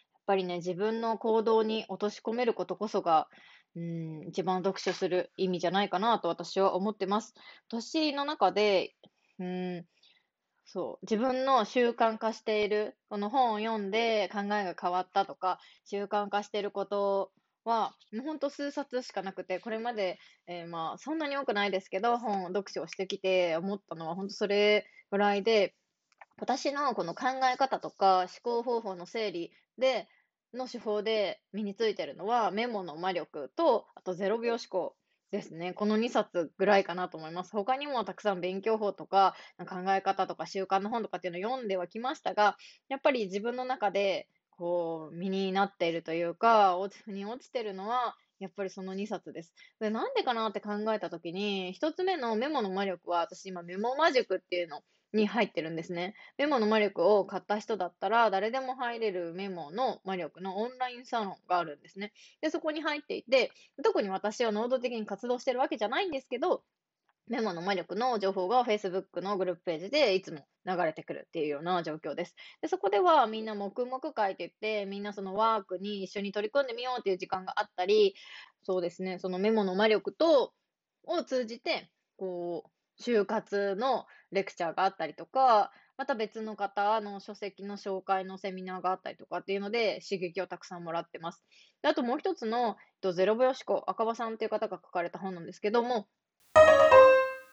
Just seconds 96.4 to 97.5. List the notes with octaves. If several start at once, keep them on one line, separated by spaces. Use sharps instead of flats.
D#5
C#5
D#5
C5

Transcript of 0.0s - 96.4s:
やっぱりね、自分の行動に落とし込めることこそが、うん、一番読書する意味じゃないかなと私は思ってます。年の中で、うん、そう、自分の習慣化している、この本を読んで考えが変わったとか、習慣化していることは、もうほんと数冊しかなくて、これまで、えー、まあ、そんなに多くないですけど、本を読書をしてきて思ったのは、本当それぐらいで、私のこの考え方とか思考方法の整理で、の手法で身についてるのは、メモの魔力と、あと0秒思考 ですね。この2冊ぐらいかなと思います。他にもたくさん勉強法とか、考え方とか習慣の本とかっていうのを読んではきましたが、やっぱり自分の中でこう、身になっているというか、落ち、腑に落ちてるのは、やっぱりその2冊です。で、なんでかなって考えたときに、1つ目のメモの魔力は、私今メモ魔塾っていうの に入ってるんですね。メモの魔力を買った人だったら、誰でも入れるメモの魔力のオンラインサロンがあるんですね。で、そこに入っていて、特に私は能動的に活動してるわけじゃないんですけど、メモの魔力の情報が Facebook のグループページでいつも流れてくるっていうような状況です。でそこではみんな黙々会ってって、みんなそのワークに一緒に取り組んでみようっていう時間があったり、そうですね、そのメモの魔力と、を通じて、こう、就活のレクチャーがあったりとか、また別の方の書籍の紹介のセミナーがあったりとかっていうので刺激をたくさんもらってます。であともう一つの、えっとゼロ秒思考、赤羽さんっていう方が書かれた本なんですけども、